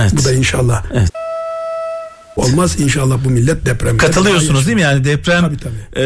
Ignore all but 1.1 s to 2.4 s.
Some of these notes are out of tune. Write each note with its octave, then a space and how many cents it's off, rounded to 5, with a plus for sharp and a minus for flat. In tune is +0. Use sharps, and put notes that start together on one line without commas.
E5 -10